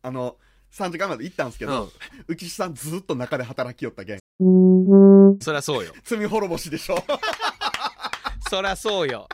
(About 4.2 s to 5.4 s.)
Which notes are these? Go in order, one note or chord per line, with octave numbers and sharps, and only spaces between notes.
F#3
G3